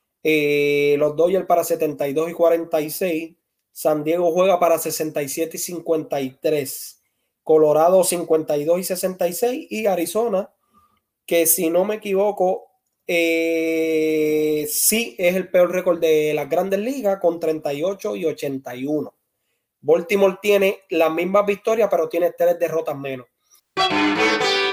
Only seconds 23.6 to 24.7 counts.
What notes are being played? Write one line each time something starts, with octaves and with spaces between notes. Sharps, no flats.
F#4 E5
G2
G#2 A3 B3
B3 G4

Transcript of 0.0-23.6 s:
Eh, los Dodgers para 72 y 46. San Diego juega para 67 y 53. Colorado 52 y 66. Y Arizona, que si no me equivoco, eh, sí es el peor récord de las grandes ligas con 38 y 81. Baltimore tiene las mismas victorias, pero tiene tres derrotas menos.